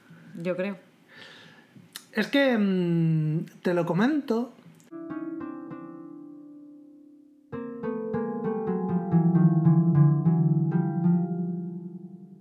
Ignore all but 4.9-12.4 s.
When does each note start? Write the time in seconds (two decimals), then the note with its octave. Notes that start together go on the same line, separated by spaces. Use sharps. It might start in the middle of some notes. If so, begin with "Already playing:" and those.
Already playing: D4 E4
5.10 C#4 D#4
5.40 C4 D4
5.70 C4 D4
7.52 A#3 C4
7.83 A3 B3
8.13 G#3 A#3
8.44 G3 A3
8.67 F#3 G#3
8.88 F3 G3
9.11 E3 F#3
9.35 D#3 F3
9.64 D3 E3
9.95 D3 E3
10.25 E3 F#3
10.71 F3 G3
11.04 F3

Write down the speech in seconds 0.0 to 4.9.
yo creo. Es que mm, te lo comento